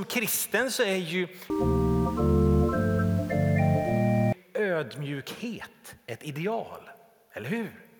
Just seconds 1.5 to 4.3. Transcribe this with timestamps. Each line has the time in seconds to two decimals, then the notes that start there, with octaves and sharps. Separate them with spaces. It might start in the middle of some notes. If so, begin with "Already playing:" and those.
Already playing: D#4 G4
1.60 D2 C3 F3 A#3
2.17 D#2 D3 G3 A#3 F4 A4
2.73 G2 F3 A3 A4 C5
3.30 G2 D3 F3 A3 D5 F5
3.58 D#5 G5
3.86 A#2 G3 A#3